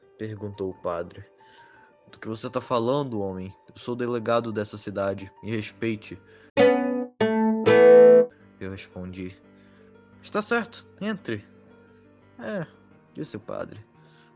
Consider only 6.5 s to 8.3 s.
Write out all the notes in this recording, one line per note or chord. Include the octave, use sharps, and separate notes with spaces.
B3 C#4
A3
E3 A3 B3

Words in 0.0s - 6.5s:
perguntou o padre. Do que você está falando, homem? Eu sou delegado dessa cidade. Me respeite.